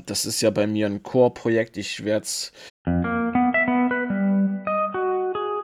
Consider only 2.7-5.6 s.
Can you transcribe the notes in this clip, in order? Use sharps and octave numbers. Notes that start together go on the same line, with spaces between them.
F2
A#3
B3
E5
B3
B4
G3
D#5
F#4
G#4